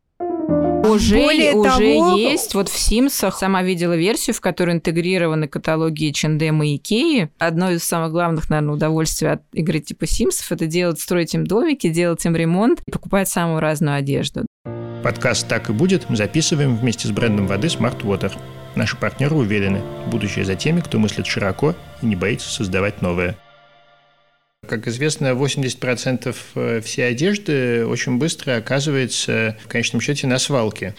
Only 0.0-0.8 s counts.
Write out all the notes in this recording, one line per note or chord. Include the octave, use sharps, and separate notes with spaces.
F4
E4
D#4
E2 D4
F4